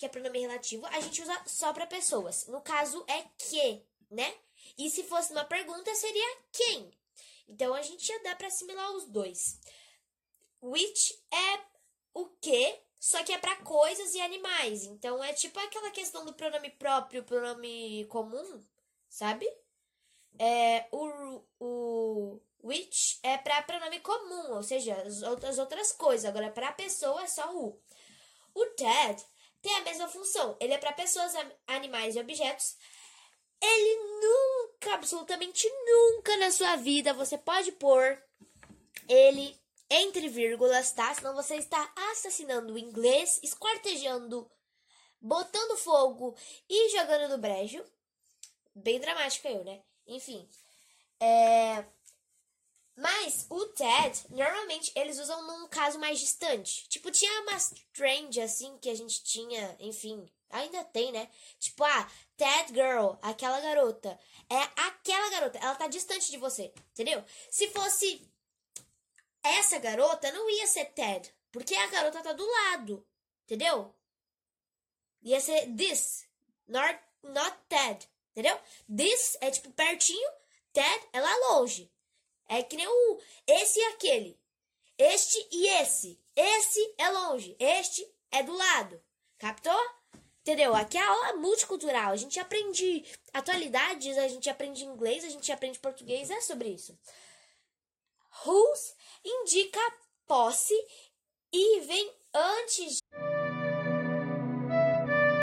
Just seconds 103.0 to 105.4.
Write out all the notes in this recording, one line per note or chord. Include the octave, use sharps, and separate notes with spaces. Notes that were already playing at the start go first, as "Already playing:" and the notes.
C#3 E3 B3 D5
E5
D5